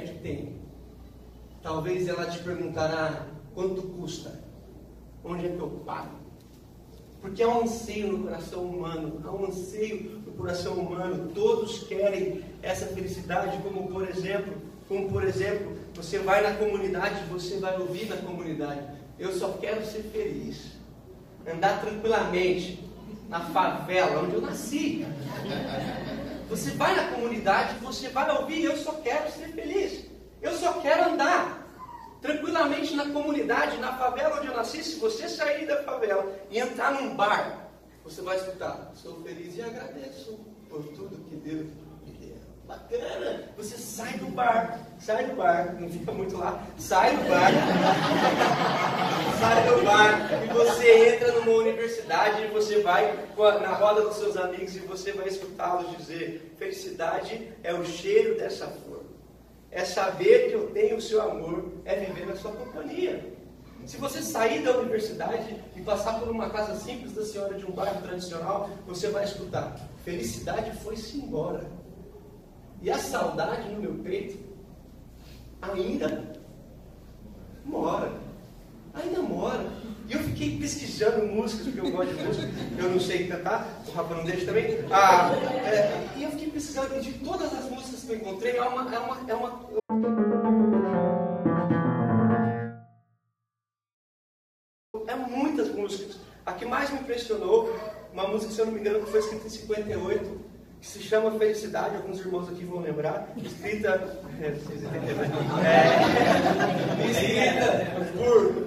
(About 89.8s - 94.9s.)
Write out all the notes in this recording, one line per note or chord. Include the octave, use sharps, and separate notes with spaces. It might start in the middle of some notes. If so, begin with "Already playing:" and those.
A3
A#3
G#3
A#3
A3
G#3
G3
F#3
F3
F#3
E3
F3
E3
B2
A#2
A2
A#2
A#2